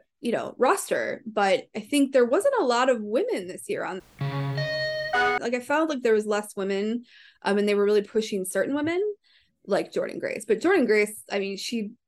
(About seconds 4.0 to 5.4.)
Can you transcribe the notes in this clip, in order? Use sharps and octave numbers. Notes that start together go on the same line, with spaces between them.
C#3
D#5
B3 G#4 F#5